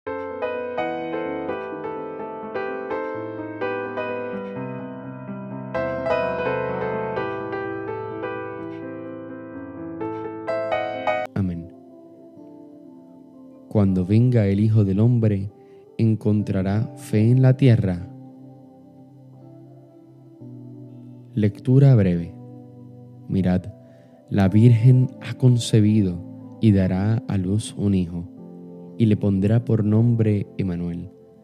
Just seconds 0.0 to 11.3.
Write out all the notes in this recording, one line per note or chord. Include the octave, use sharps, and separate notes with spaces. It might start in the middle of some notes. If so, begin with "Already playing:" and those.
F#2 A4 C5
B3
B4 D#5
B3
E3 D#5 F#5
E3
A4 C5
F#2
A3 G4 B4
D#3
A4
C4
A3 A4
A3
G4 B4
C4
D#4 A4 C5
A2
D#4
B3 G4 B4
B3
B4 D#5
B3
G3
C3
C3
C3
G3
C3
E2 C5 E5
C3
E5
B4 D#5
F#3
B4
C3 A4 C5
F#3
A4 C5
A3
A2 G4 B4
A2
G4
A2
A2 A4
A2
G4 B4
A2
E3
C4
C4
C4
F#2
E3
A2 A4
A2 A4
A2 C5 E5
A2 D#5 F#5
C4
D#5 F#5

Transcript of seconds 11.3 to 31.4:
Amén. Cuando venga el Hijo del Hombre, encontrará fe en la tierra. Lectura breve. Mirad, la Virgen ha concebido y dará a luz un hijo y le pondrá por nombre Emanuel,